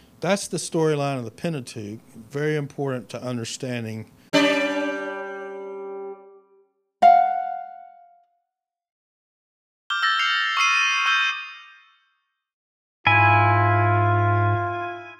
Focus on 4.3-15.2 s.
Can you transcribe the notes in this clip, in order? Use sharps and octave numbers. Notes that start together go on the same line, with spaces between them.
G3 C#4 D5
F5 F#5
D6 F6 G6 G7
E6 G6 A6 A#6
G6 C7 C#7 F7
C#6 D#6 E6 C7 D#7
C#6 E6 F6 G6 D#7 G7
G#2 E4 F4 G#5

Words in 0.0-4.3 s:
that's the storyline of the Pentateuch. Very important to understanding